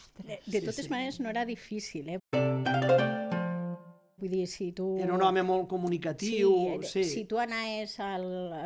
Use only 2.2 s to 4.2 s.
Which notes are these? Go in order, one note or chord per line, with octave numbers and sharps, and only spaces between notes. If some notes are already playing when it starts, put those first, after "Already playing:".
C3 A4 D5
C3 G5
F5
D5
C5 F5
A3 D5 G5
F3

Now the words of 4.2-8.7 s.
Vull dir, si tu... Era un home molt comunicatiu, sí. sí. Si tu anaves al,